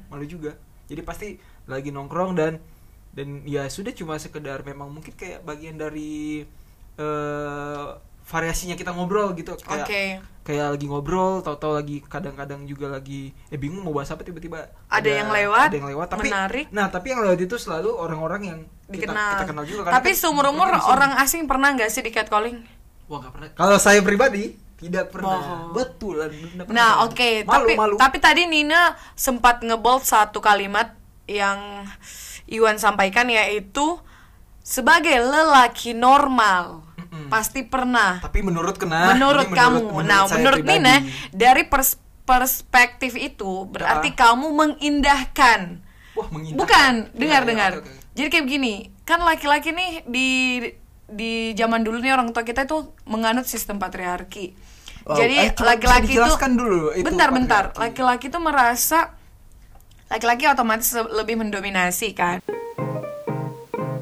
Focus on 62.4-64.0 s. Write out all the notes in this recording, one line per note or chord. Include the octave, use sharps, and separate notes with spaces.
G#4
A#4
C3 D#3 G#3 C5
D#5
D5
C3 D#3 G#3 A#4
A#4
C3 D#3 G#3 C5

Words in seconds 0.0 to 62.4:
malu juga. Jadi pasti lagi nongkrong dan dan ya sudah cuma sekedar memang mungkin kayak bagian dari eh variasinya kita ngobrol gitu kayak Oke. kayak lagi ngobrol tahu-tahu lagi kadang-kadang juga lagi eh bingung mau bahas apa tiba-tiba Ada yang lewat, ada yang lewat tapi menarik. nah tapi yang lewat itu selalu orang-orang yang kita, dikenal. kita kenal juga Tapi kan seumur umur orang asing pernah nggak sih di catcalling? wah gak pernah kalau saya pribadi tidak pernah Bohong. betul. Nah, oke, malu tapi malu tapi tadi Nina sempat ngebold satu kalimat yang Iwan sampaikan yaitu sebagai lelaki normal Mm-mm. pasti pernah. tapi menurut kena menurut kamu. nah, saya menurut pribadi. Nina dari pers- perspektif itu berarti Ah. kamu mengindahkan. wah mengindahkan Bukan, Iya, dengar iya, dengar. oke, oke. Jadi kayak begini, kan laki-laki nih di di zaman dulu nih orang tua kita itu menganut sistem patriarki. Wow, Jadi eh, laki-laki itu dulu itu bentar bentar, patriarki. laki-laki itu merasa laki-laki otomatis lebih mendominasi kan.